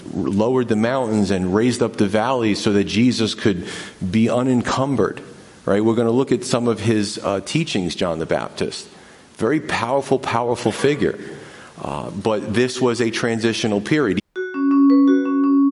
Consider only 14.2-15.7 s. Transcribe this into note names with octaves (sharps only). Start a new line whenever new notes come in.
F#4
C#4
C#4
B4
F#4
C#4
C#4